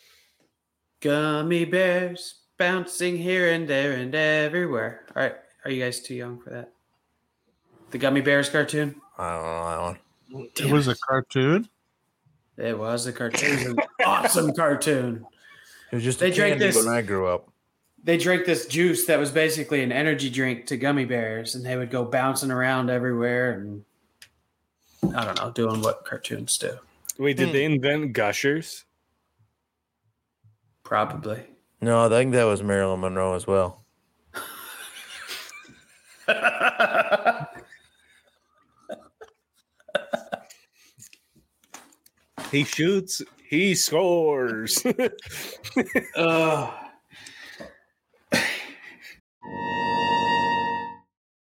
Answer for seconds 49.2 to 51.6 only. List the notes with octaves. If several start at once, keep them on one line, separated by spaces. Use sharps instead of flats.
G1 F#2 A#2 A#3 A5 A#5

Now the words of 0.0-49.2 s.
gummy bears bouncing here and there and everywhere. All right, are you guys too young for that? The Gummy Bears cartoon. I don't know that one. It was a cartoon. It was a cartoon. It was an awesome cartoon. It was just They a drank candy this- when I grew up. They drank this juice that was basically an energy drink to gummy bears, and they would go bouncing around everywhere and I don't know, doing what cartoons do. Wait, did Hmm. they invent gushers? Probably. No, I think that was Marilyn Monroe as well. He shoots, he scores. Ugh. Uh,